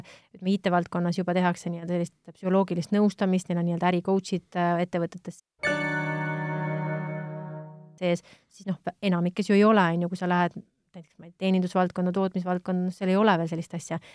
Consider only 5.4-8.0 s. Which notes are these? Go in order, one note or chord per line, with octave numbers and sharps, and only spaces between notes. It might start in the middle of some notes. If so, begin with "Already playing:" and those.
D#3 F#3 D4 D5 F#6 A6 C#7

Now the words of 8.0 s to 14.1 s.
sees, siis noh, enamikes ju ei ole, on ju, kui sa lähed näiteks ma ei tea, teenindusvaldkonda, tootmisvaldkonda, seal ei ole veel sellist asja.